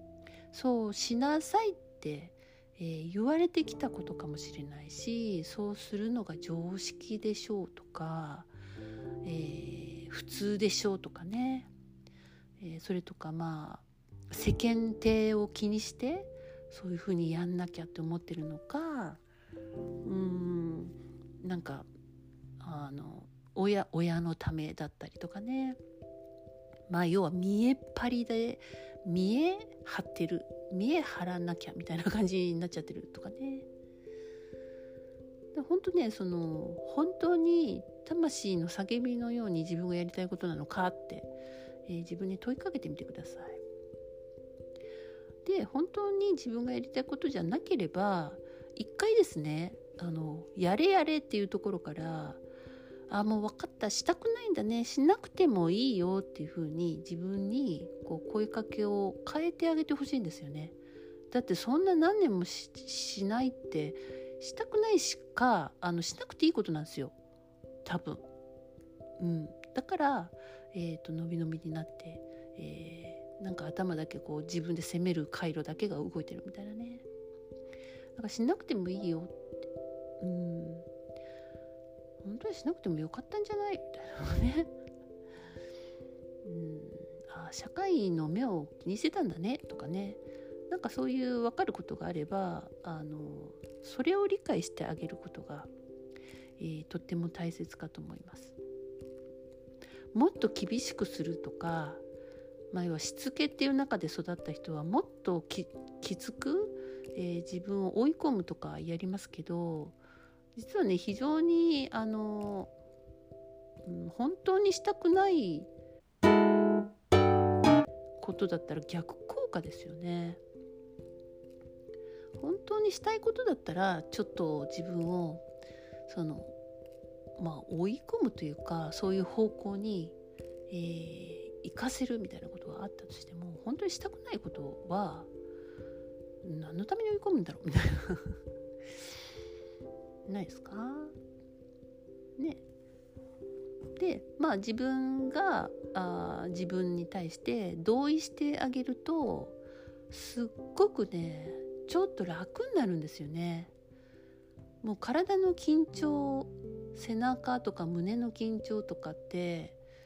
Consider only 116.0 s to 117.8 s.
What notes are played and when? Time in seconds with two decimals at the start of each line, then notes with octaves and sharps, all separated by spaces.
116.23 G#3 E4 F#4 A4
117.12 G2 F#4 A4 D5 F#5 G5
117.64 C3 D4 D#4 G#5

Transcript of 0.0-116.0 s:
そうしなさいって、えー、言われてきたことかもしれないしそうするのが常識でしょうとか、えー、普通でしょうとかね、えー、それとかまあ世間体を気にしてそういうふうにやんなきゃって思ってるのかうんなんかあの親親のためだったりとかね。まあ要は見えっ張りで見え張ってる見え張らなきゃみたいな感じになっちゃってるとかねで本当ねその本当に魂の叫びのように自分がやりたいことなのかって、えー、自分に問いかけてみてください。で本当に自分がやりたいことじゃなければ一回ですねあのやれやれっていうところからあもう分かったしたくないんだねしなくてもいいよっていうふうに自分にこう声かけを変えてあげてほしいんですよね。だってそんな何年もしないってしたくないしかあのしなくていいことなんですよ多分。うん、だから、えーと、伸び伸びになって、えー、なんか頭だけこう自分で攻める回路だけが動いてるみたいなね。なんかしなくてもいいよって。うん本当にしなくてもよかったんじゃない？みたいなね。うん。あ社会の目を気にしてたんだねとかね。なんかそういう分かることがあればあのそれを理解してあげることが、えー、とっても大切かと思います。もっと厳しくするとか前はしつけっていう中で育った人はもっときつく、えー、自分を追い込むとかやりますけど実はね非常にあの、うん、本当にしたくない